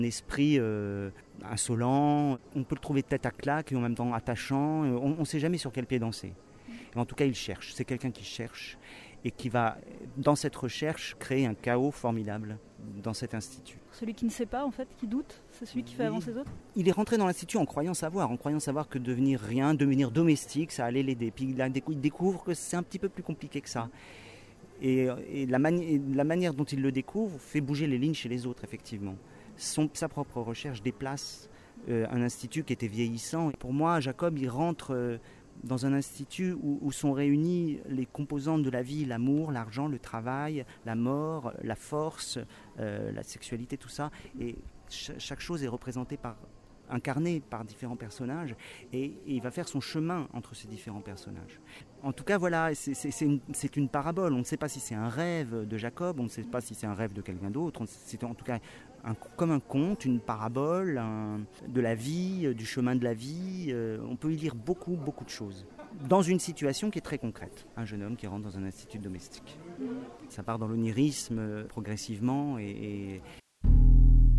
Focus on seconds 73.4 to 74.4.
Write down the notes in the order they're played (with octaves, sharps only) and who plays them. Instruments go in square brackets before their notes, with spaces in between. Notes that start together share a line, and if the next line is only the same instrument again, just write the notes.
[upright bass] E1 C#4